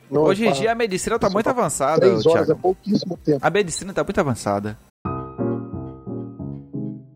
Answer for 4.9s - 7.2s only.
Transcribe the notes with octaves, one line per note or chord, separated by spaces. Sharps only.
C2 D#6
A#2 G3 A#3 C#4
C2
A#2 G3 A#3 C#4
C#2
C3 D#3 G#3 C4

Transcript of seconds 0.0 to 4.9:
Não Hoje é em dia a medicina tá Você muito avançada, Três horas Thiago. é pouquíssimo tempo. A medicina tá muito avançada.